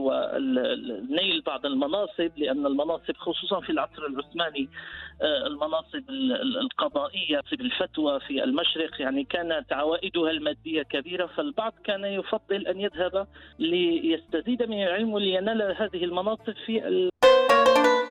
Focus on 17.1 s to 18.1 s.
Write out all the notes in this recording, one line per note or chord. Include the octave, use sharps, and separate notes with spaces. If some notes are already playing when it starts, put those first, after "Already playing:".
B3 C5
A#3 C#5
C5
D4
B4